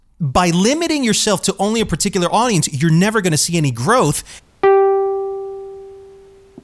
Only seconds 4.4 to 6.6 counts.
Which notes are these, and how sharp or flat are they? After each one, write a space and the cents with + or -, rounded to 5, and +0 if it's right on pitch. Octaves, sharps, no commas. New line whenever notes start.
G4 -5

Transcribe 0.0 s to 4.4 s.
by limiting yourself to only a particular audience, you're never going to see any growth